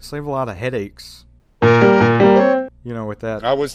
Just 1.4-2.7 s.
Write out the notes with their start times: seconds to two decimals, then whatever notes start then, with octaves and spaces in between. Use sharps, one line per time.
1.62 A#2 A#4
1.81 G3 A#3
2.00 A#2
2.20 G3 A#3
2.35 C5
2.39 C4 C#5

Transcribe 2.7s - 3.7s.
you know with that I was